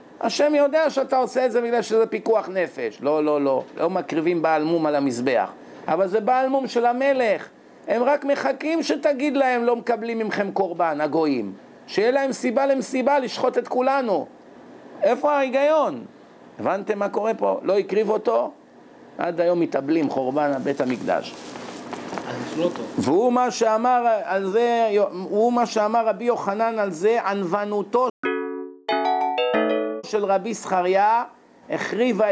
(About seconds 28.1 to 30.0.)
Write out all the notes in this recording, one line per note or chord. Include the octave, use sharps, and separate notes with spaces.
C#4 F#4 A4
C#4 F#4 A4 E5 G#5
F#5 A5
F#5 A5
B4 D#5
A3 D#4 A4 C#5 E5
A4 C#5